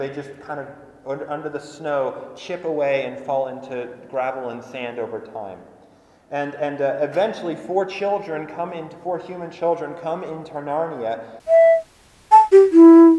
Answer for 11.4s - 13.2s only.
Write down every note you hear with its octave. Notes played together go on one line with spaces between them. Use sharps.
E5
A5
G4
E4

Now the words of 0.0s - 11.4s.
they just kind of, under the snow, chip away and fall into gravel and sand over time. And, and uh, eventually, four children come into, four human children come into Narnia,